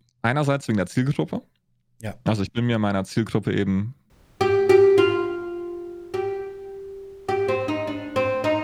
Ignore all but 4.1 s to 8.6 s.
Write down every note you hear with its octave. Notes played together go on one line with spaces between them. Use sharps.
G4
G4
F4
G4
G4
C4
D#4
D4
C4
D#4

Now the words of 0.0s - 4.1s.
einerseits wegen der Zielgruppe. Ja. Also ich bin mir meiner Zielgruppe eben